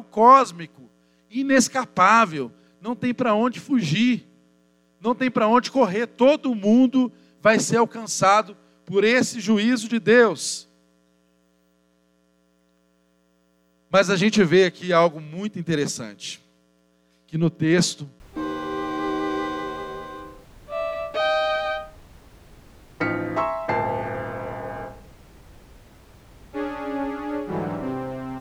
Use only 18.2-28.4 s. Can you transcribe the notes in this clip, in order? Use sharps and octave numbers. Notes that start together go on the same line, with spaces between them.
D#2 D#4 G4 B4 C5
D5 E5
D#5 G5
A1 F3 D#4 F6 B6 C#7
E5 G#5 A#5 C6 C#6 E6
D#1 G#1 D2 A5 C7
C#4 D4 G#4
G#2 D3 E3 F#3 G3
C3 C4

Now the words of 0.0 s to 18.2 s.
cósmico, inescapável, não tem para onde fugir, não tem para onde correr, todo mundo vai ser alcançado por esse juízo de Deus. Mas a gente vê aqui algo muito interessante, que no texto,